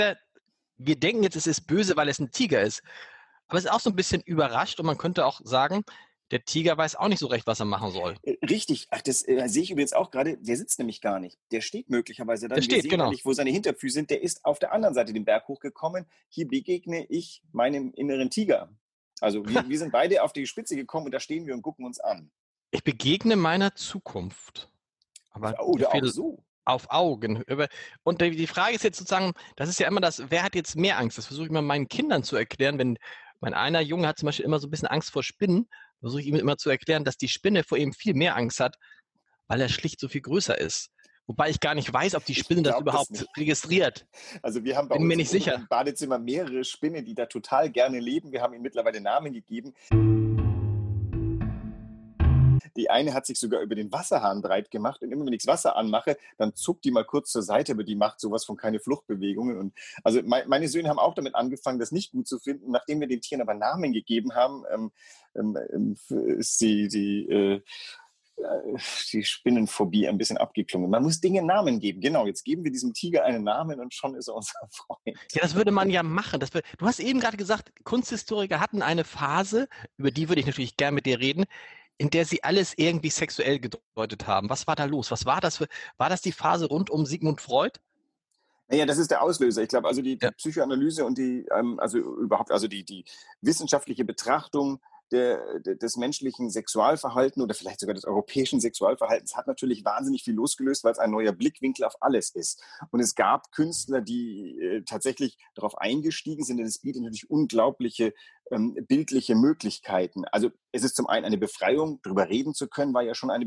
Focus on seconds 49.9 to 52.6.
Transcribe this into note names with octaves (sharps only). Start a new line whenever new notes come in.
A2 D4
F2 G#2
A1
A3
D#2 C3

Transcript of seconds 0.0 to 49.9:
ja, wir denken jetzt, es ist böse, weil es ein Tiger ist. Aber es ist auch so ein bisschen überrascht und man könnte auch sagen, der Tiger weiß auch nicht so recht, was er machen soll. Äh, richtig, ach, das äh, sehe ich übrigens auch gerade. Der sitzt nämlich gar nicht. Der steht möglicherweise da. Der steht, genau. Nicht, wo seine Hinterfüße sind. Der ist auf der anderen Seite den Berg hochgekommen. Hier begegne ich meinem inneren Tiger. Also wir, wir sind beide auf die Spitze gekommen und da stehen wir und gucken uns an. Ich begegne meiner Zukunft. Aber Oder auch so. Auf Augen. Und die Frage ist jetzt sozusagen, das ist ja immer das, wer hat jetzt mehr Angst? Das versuche ich mal meinen Kindern zu erklären, wenn mein einer Junge hat zum Beispiel immer so ein bisschen Angst vor Spinnen versuche ich ihm immer zu erklären, dass die Spinne vor ihm viel mehr Angst hat, weil er schlicht so viel größer ist. Wobei ich gar nicht weiß, ob die Spinne das überhaupt das registriert. Also wir haben bei Bin uns mir nicht sicher. im Badezimmer mehrere Spinnen, die da total gerne leben. Wir haben ihnen mittlerweile Namen gegeben.